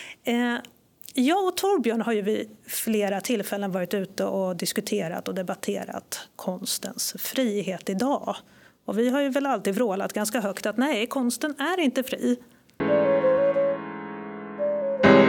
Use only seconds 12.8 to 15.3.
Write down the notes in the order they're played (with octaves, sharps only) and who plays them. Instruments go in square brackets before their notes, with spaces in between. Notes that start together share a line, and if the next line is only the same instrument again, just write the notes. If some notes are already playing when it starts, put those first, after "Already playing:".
Already playing: [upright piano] G#2 E3 A3 C#4
[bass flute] D5
C#5
C5
C#5
C#5
D5
C#5
C5
[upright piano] C2 C3 E3 G#3 [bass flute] C#5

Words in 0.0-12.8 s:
eh, jag och Torbjörn har ju vid flera tillfällen varit ute och diskuterat och debatterat konstens frihet idag. Och vi har ju väl alltid vrålat ganska högt att nej, konsten är inte fri.